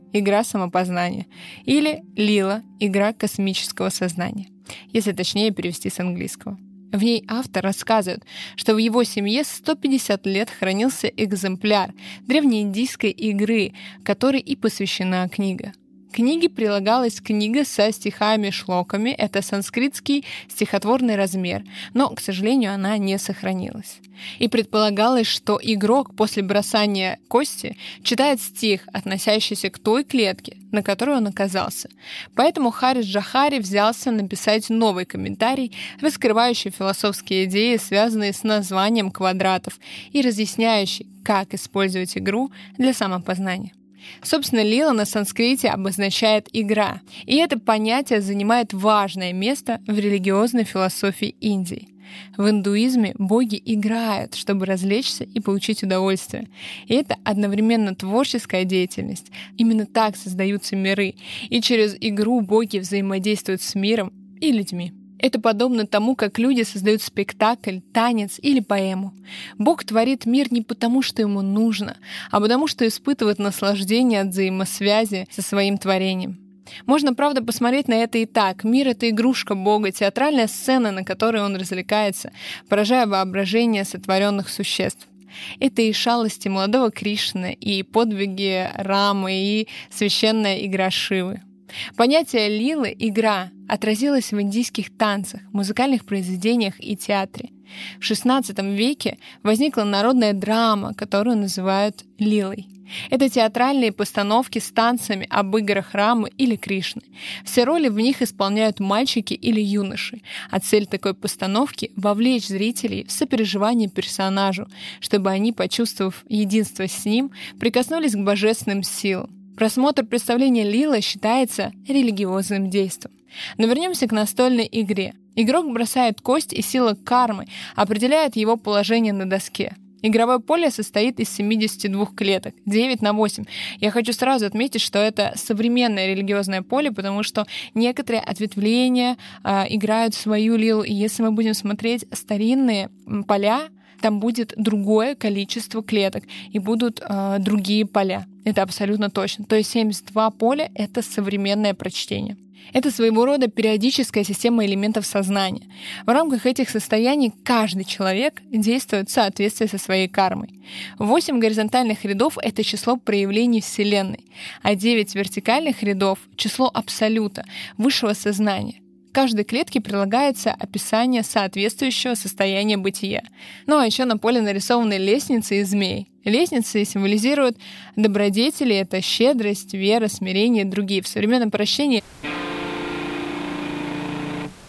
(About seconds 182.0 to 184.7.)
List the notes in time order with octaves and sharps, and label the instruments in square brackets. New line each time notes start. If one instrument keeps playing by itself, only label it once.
[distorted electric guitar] D3 F3